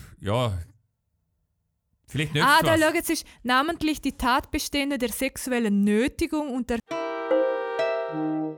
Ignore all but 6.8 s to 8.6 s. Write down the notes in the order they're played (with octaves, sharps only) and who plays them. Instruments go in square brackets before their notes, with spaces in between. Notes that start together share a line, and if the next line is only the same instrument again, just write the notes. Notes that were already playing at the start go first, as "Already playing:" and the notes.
[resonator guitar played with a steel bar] E4 [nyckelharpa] G4 A#4
[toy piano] C5
[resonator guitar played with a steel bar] E5
[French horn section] D#3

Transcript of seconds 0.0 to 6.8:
ja, vielleicht Ah, da was- schau jetzt ist namentlich die Tatbestände der sexuellen Nötigung und der